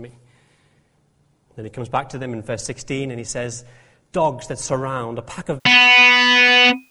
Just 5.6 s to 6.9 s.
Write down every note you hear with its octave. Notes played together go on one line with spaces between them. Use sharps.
B3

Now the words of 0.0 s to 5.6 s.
me. Then he comes back to them in verse 16 and he says, Dogs that surround, a pack of